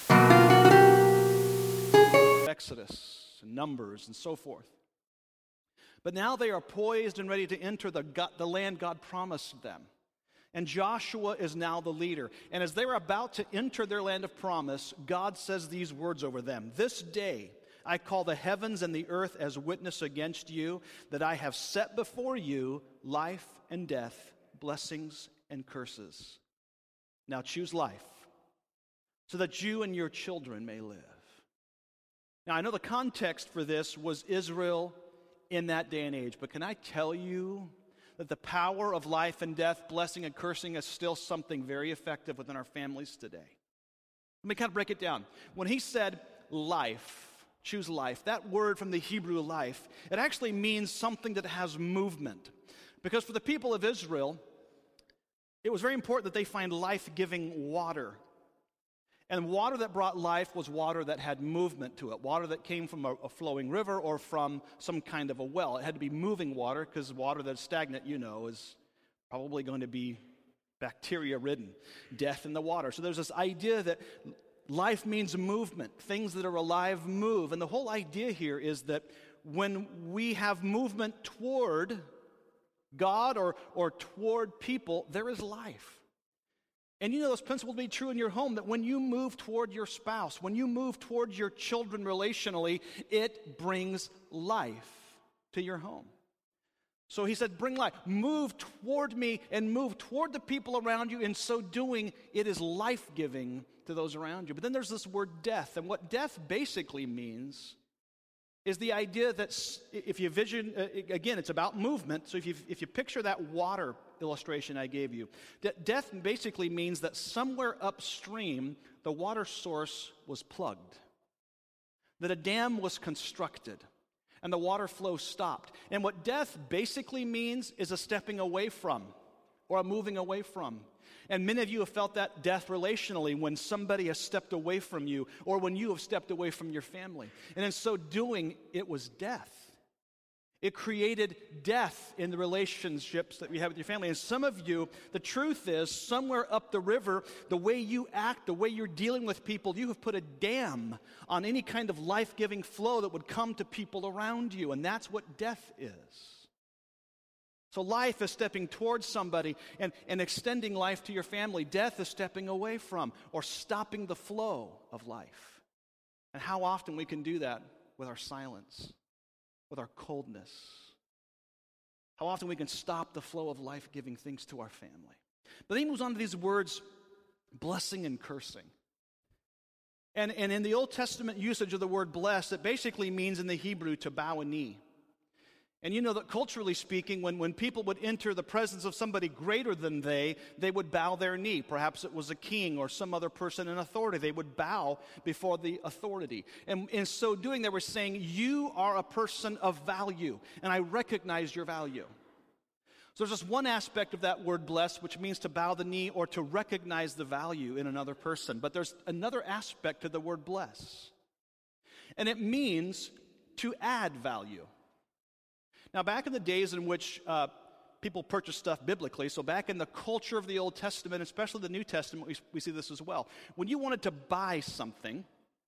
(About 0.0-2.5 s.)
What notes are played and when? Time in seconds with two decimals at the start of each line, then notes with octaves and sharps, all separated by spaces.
0.10 B2 F#3 A#3
0.30 F4
0.50 F#4
0.65 F#4
0.71 G4
1.94 G#4
2.14 C#5